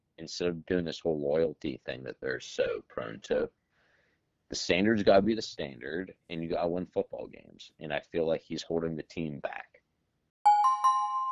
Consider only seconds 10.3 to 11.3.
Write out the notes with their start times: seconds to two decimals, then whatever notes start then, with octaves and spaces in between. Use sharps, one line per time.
10.46 G#5
10.64 C6
10.84 C6